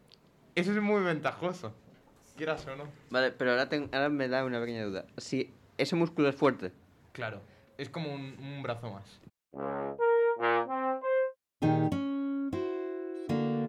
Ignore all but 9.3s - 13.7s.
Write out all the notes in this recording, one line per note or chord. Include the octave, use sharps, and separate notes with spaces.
C#2
A#4
A#2
C4
C5
A#2 D#3 D#4 G4 G#4
C#4
E4 F#4 C5
D3 A#3 D4 F#4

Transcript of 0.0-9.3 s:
Eso es muy ventajoso. Quieras o no. Vale, pero ahora, ten- ahora me da una pequeña duda. Si ese músculo es fuerte, Claro. Es como un, un brazo más.